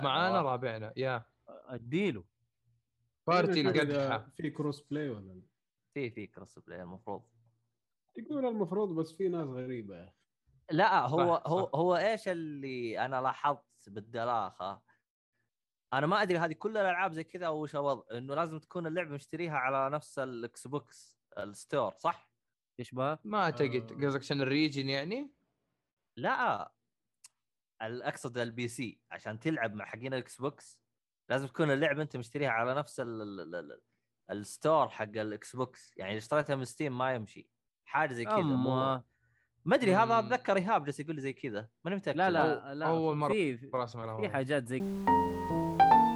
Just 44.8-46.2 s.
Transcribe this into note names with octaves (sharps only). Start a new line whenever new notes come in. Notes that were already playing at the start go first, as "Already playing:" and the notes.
Already playing: G3
F2 A#5
E3
G5
A#3 A5